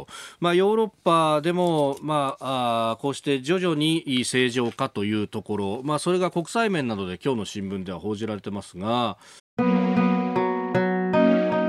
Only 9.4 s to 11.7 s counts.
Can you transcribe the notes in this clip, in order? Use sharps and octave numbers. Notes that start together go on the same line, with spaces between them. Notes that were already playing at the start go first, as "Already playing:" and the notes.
F#3 A#3 B3
B3
F#3
F#3
A#3 C#4 D#4
D#4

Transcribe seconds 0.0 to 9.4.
はい、まあヨーロッパでも、まあ、あこうして徐々に正常化というところ、まあそれが国際面などで今日の新聞では報じられてますが、